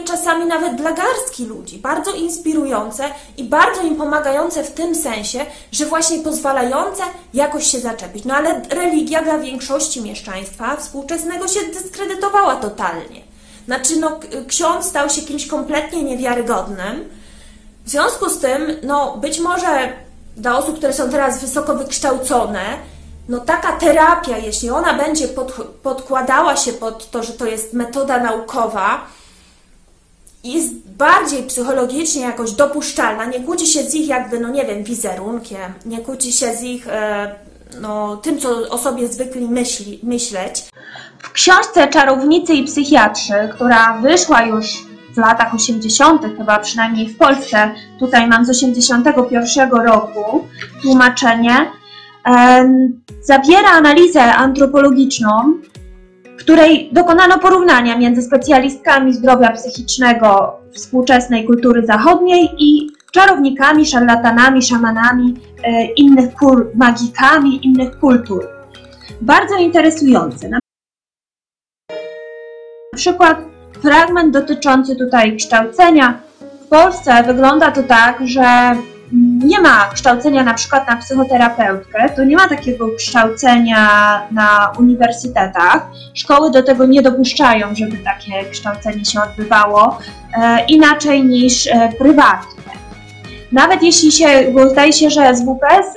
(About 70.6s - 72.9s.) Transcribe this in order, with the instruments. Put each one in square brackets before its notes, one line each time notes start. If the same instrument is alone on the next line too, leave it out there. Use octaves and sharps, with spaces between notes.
[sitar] A#4 [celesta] D#5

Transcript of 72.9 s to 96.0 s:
przykład fragment dotyczący tutaj kształcenia. W Polsce wygląda to tak, że nie ma kształcenia na przykład na psychoterapeutkę, to nie ma takiego kształcenia na uniwersytetach. Szkoły do tego nie dopuszczają, żeby takie kształcenie się odbywało e, inaczej niż e, prywatnie. Nawet jeśli się, bo zdaje się, że SWPS